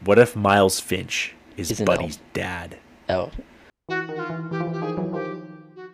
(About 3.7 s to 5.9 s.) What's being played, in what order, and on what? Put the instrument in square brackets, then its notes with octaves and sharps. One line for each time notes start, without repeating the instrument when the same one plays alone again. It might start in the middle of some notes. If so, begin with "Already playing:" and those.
[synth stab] E3 [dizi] F#4
[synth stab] D#3
[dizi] F#4
F4
[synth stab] E3
[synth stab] E3 [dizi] G4
[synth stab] F3
E3
[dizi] G4
[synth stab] D#3 F3 [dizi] G#4
[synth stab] E3 F#3
[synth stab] D#3 F3 [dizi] G4
[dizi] F#4